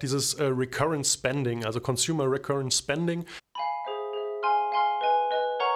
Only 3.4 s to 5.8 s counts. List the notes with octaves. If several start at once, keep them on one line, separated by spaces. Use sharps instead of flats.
F5 G#5 B5
G#4 C5 E5
G#4 C5 E5
F5 G#5 C6 F6
F5 G#5 C6 F6
B4 D#5 G#5
B4 D#5 G#5
A#4 C#5 F#5 A#5 C#6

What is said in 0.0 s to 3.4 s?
dieses äh, Recurrent Spending, also Consumer Recurrent Spending,